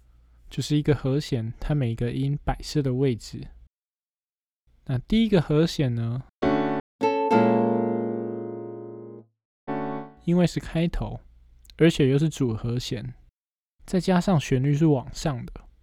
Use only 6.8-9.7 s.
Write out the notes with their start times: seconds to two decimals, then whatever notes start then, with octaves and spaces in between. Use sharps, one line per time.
7.01 C#4 A4
7.31 A#2 G#3 A#3 C#4 E4 A4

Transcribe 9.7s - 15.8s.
因为是开头，而且又是主和弦，再加上旋律是往上的，